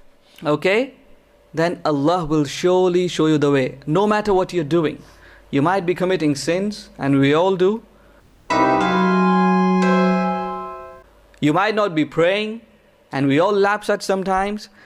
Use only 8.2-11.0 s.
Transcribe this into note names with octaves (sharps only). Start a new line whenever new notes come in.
C2 D#4 G4 B4 E5 B5 C#6
F#3 F5 G#5 C6
C5 E5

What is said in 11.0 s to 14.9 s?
You might not be praying, and we all lapse at sometimes.